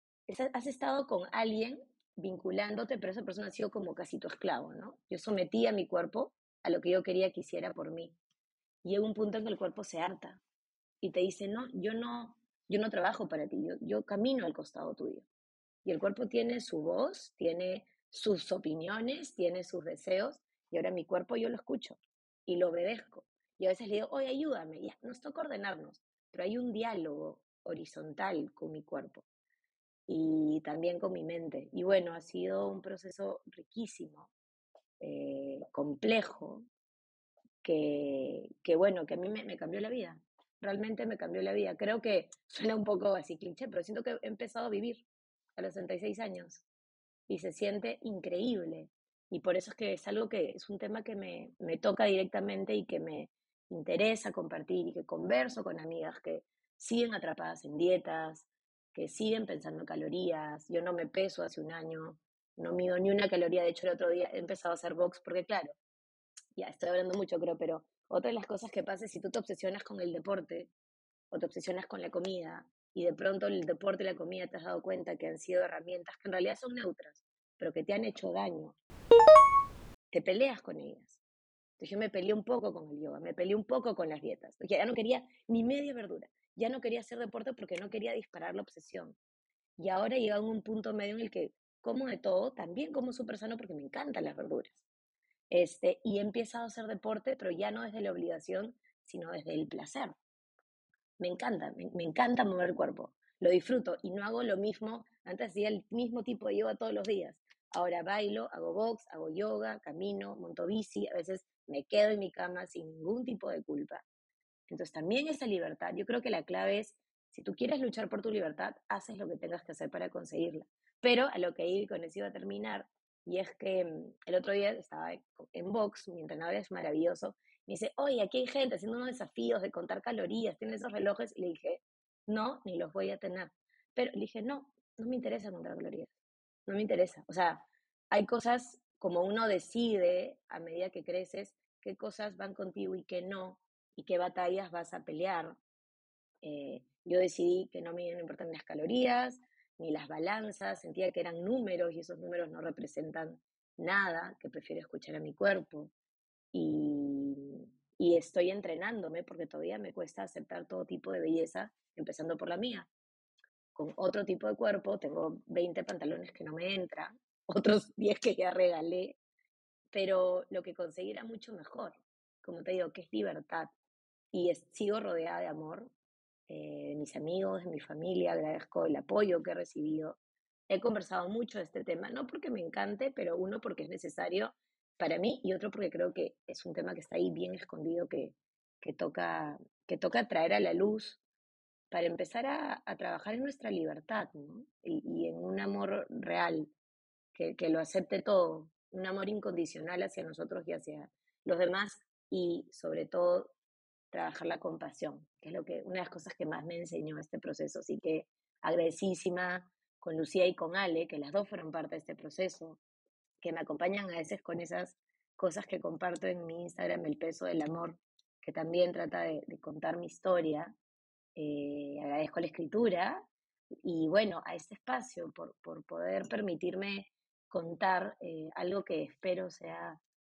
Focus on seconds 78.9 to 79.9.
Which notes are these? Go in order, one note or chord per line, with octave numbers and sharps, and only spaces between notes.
A#4
A5
D#5
C#6